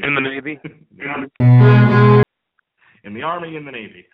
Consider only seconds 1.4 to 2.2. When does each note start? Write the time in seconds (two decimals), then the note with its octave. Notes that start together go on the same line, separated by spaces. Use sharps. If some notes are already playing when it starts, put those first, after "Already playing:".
Already playing: B2
1.60 G#3
1.88 B2 G#3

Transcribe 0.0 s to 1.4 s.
In the Navy.